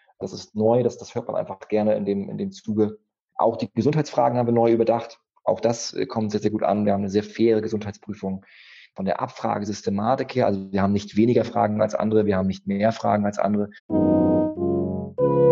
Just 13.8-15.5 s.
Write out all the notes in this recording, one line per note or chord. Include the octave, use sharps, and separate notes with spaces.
G#1 F#2 F3 G#3 B3 D#4
F#2 C#3 G#3 F4
C#2 C#3 F3 B4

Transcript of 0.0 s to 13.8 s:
das ist neu, das, das hört man einfach gerne in dem, in dem Zuge. Auch die Gesundheitsfragen haben wir neu überdacht. Auch das äh, kommt sehr, sehr gut an. Wir haben eine sehr faire Gesundheitsprüfung von der Abfragesystematik her. Also wir haben nicht weniger Fragen als andere, wir haben nicht mehr Fragen als andere,